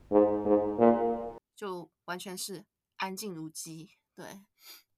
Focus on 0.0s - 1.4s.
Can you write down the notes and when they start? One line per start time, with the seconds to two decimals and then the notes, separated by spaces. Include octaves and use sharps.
0.12 G#2
0.45 G#2
0.79 A#2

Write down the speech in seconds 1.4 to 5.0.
就完全是安静如鸡。对。